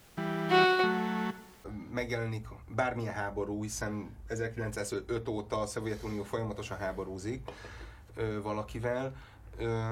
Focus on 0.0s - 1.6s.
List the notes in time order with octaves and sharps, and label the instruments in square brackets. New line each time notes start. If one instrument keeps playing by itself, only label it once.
[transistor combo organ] E3 G3
[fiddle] F#4
[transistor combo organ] F#3 A3